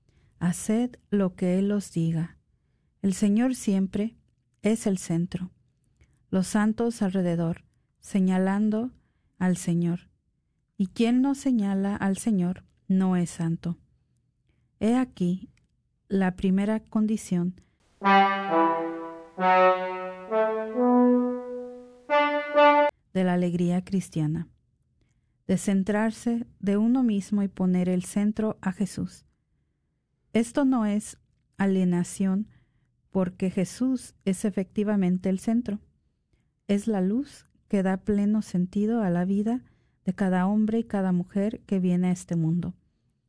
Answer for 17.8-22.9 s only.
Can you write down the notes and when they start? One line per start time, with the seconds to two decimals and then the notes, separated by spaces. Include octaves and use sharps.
18.04 G3
18.49 E3
19.39 F#3
20.30 A3
20.76 B3
22.10 D4
22.55 D4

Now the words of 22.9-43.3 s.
de la alegría cristiana, de centrarse de uno mismo y poner el centro a Jesús. Esto no es alienación porque Jesús es efectivamente el centro. Es la luz que da pleno sentido a la vida de cada hombre y cada mujer que viene a este mundo.